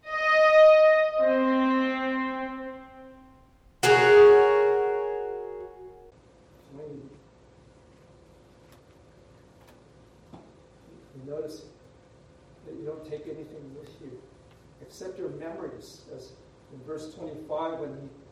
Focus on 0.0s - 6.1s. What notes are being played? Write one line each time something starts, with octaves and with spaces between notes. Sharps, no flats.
D#5
C4
F#4 G#4 A#4 C#5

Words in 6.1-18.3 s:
flame. You notice that you don't take anything with you except your memories, as in verse 25 when he